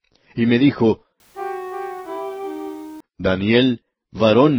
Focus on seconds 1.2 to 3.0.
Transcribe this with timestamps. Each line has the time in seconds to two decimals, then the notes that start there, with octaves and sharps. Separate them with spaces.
1.36 F#4 G4
1.71 G4
2.06 E4 G4
2.41 D#4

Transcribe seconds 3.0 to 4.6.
Daniel, varón